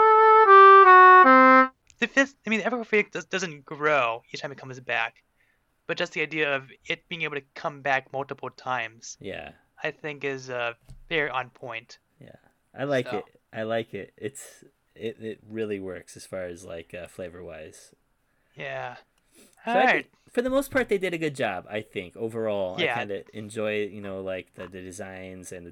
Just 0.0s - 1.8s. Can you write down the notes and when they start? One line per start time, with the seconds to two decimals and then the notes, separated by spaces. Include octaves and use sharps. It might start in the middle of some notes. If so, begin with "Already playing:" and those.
Already playing: A4
0.46 G4
0.85 F#4
1.25 C4